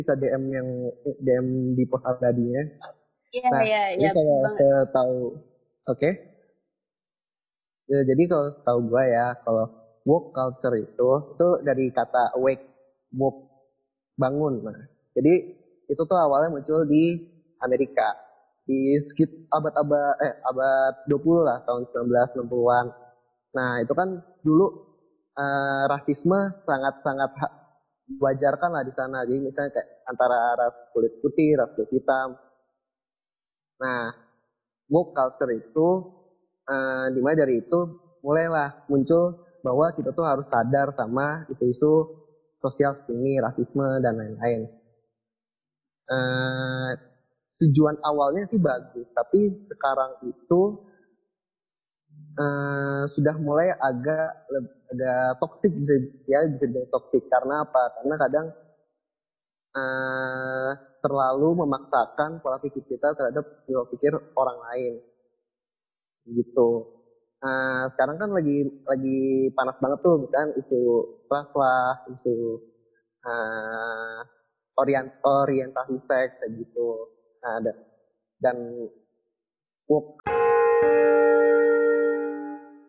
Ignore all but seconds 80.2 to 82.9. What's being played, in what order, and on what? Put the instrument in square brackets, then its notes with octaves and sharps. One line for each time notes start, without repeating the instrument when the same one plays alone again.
[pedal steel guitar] G#4 C5 F#5 [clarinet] A#4
[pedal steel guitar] D4 G#4